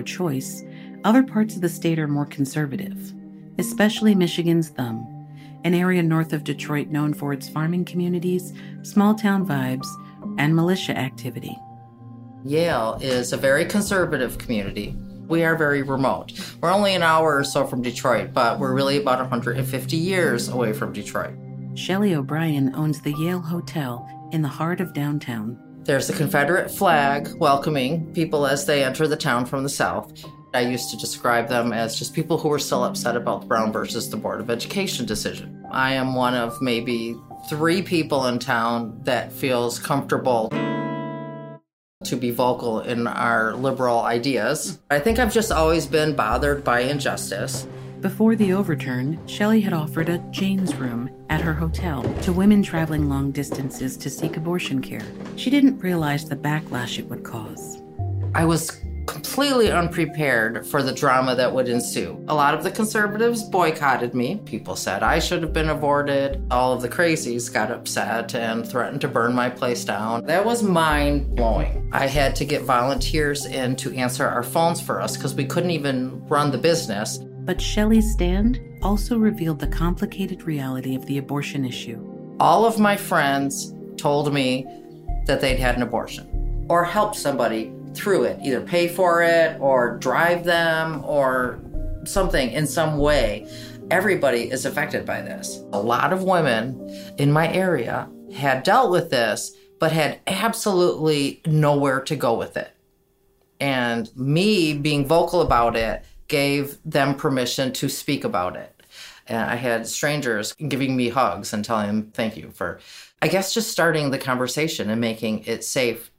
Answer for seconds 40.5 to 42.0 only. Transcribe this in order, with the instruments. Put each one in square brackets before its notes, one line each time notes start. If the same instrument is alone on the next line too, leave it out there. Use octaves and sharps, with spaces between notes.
[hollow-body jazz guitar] D3 A3 A#3 C#4 E4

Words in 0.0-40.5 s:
choice, other parts of the state are more conservative, especially Michigan's Thumb, an area north of Detroit known for its farming communities, small town vibes, and militia activity. Yale is a very conservative community. We are very remote. We're only an hour or so from Detroit, but we're really about 150 years away from Detroit. Shelley O'Brien owns the Yale Hotel in the heart of downtown. There's a Confederate flag welcoming people as they enter the town from the south. I used to describe them as just people who were still upset about the Brown versus the Board of Education decision. I am one of maybe three people in town that feels comfortable